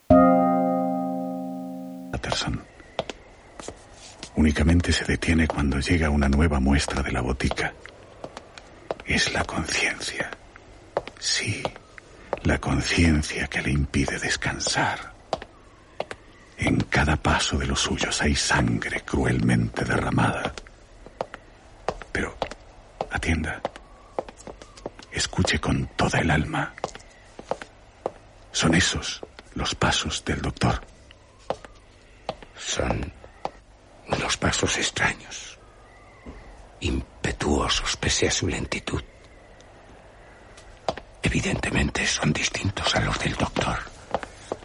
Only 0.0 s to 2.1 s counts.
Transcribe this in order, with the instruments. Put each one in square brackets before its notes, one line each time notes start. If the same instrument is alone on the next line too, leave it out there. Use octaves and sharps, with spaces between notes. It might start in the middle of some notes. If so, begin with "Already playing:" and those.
[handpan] F#3 C4 D#5 F5